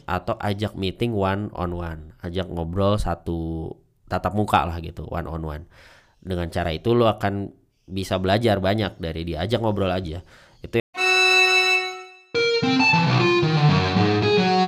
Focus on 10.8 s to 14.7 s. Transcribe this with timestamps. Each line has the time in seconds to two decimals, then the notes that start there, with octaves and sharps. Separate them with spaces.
10.96 F#4 E6
12.35 A#4
12.63 C4
12.80 A5
12.93 E3
13.07 B1
13.20 F4
13.43 D#3
13.57 D3
13.69 F#2
13.97 G#2
14.23 G#4
14.38 F#3